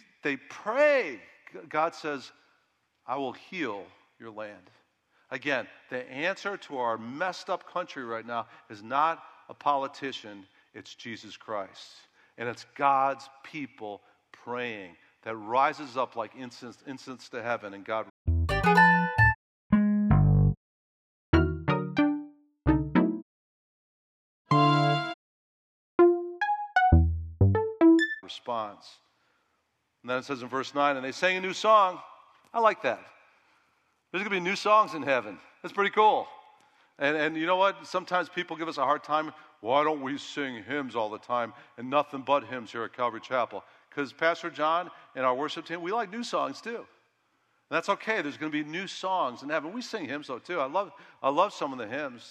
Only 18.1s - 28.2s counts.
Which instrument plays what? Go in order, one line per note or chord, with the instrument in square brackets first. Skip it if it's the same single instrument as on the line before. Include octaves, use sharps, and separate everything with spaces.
[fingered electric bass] E2
[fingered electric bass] G#1 [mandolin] G4 D5
[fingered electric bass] F3 [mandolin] B3 G#4
[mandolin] B4 A5
[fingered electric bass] C#2 A2 [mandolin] A5
[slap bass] G#3
G1
[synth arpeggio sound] E2 D#3 E4 F#4 F6
D3 F#3 A#4 D#6
D4 G5
C2 D3 D#4 A4
F#3 A3 B3 D#4 E4
[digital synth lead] D3 [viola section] E4 F5 [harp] C6
[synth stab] F4
G#5
F#5
E2
G2
A4
E4
A6